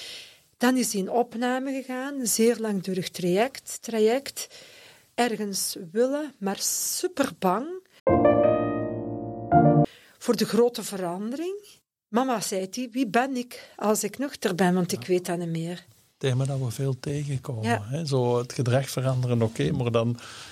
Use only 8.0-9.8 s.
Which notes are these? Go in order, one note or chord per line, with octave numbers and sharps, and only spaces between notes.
A#1 A2 F3 A#3 D4 C5
D5
D#5
D#2 D3 F3 A#3 F5
D5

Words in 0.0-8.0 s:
Dan is hij in opname gegaan, een zeer langdurig traject, traject. Ergens willen, maar super bang